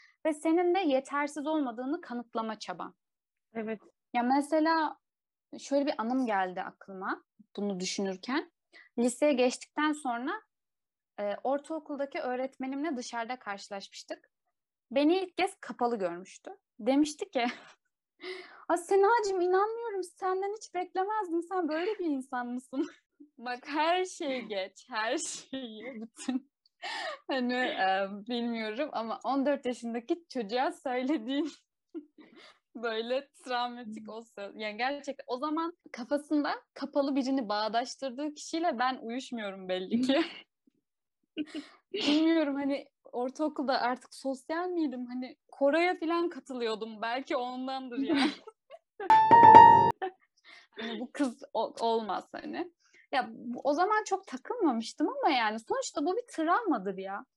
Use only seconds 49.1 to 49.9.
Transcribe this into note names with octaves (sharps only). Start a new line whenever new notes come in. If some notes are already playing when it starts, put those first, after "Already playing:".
Already playing: A5
A#5
A5
A#5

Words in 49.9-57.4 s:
hani bu kız o, olmaz hani. Ya o zaman çok takılmamıştım ama yani sonuçta bu bir travmadır ya.